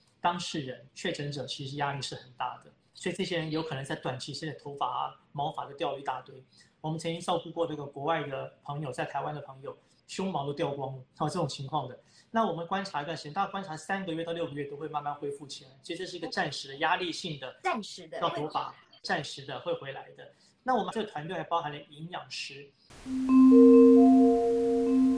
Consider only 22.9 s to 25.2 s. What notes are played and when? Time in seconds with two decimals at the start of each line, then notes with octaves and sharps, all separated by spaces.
23.06 C4
23.29 C4
23.51 A#4
23.74 C4
23.96 F5
24.19 A#4
24.41 A#4
24.64 C4
24.87 C4